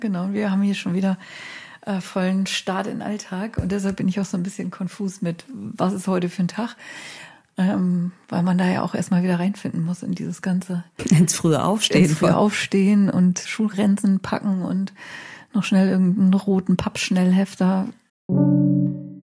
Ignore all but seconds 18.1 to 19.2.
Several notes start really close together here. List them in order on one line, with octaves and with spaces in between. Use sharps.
F#3 C#3 C#4 D4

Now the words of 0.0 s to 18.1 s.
Genau. Und wir haben hier schon wieder äh, vollen Start in den Alltag und deshalb bin ich auch so ein bisschen konfus mit, was ist heute für ein Tag, ähm, weil man da ja auch erstmal wieder reinfinden muss in dieses ganze Ins frühe Aufstehen. ins früh aufstehen und Schulrenzen packen und noch schnell irgendeinen roten Pappschnellhefter